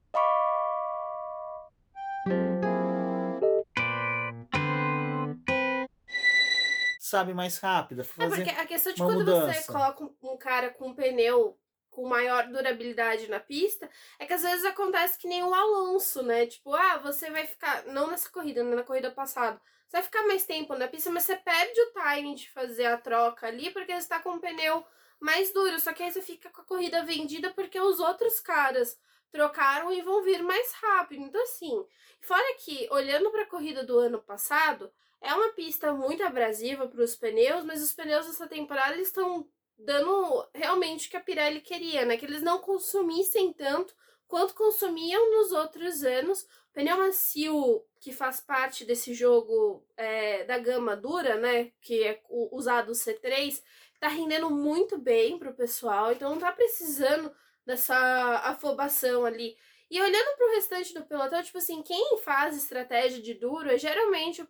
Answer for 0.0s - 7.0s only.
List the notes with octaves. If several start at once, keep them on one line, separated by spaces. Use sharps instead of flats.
D#5 F5 B5 C#6 D6
G5
F2 F3 F#3 G#3 G4
A#3 C4 E4 G#4
G4 A4 D#5
A#2 B4 C5 D5
D3 B3 C4 B4 C5
C4 B4
B6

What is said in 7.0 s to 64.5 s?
sabe, mais rápida? É Fazer... porque a questão de quando você mudança. coloca um- um cara com um pneu com maior durabilidade na pista, é que às vezes acontece que nem o Alonso, né? Tipo, ah, você vai ficar, não nessa corrida, né? na corrida passada, você vai ficar mais tempo na pista, mas você perde o timing de fazer a troca ali, porque você está com o pneu mais duro, só que aí você fica com a corrida vendida porque os outros caras trocaram e vão vir mais rápido. Então, assim, fora que, olhando para a corrida do ano passado, é uma pista muito abrasiva para os pneus, mas os pneus dessa temporada estão dando realmente o que a Pirelli queria, né? Que eles não consumissem tanto quanto consumiam nos outros anos. O pneu macio, que faz parte desse jogo é, da gama dura, né? Que é o, usado o C3, tá rendendo muito bem pro pessoal, então não tá precisando dessa afobação ali. E olhando pro restante do pelotão, tipo assim, quem faz estratégia de duro é geralmente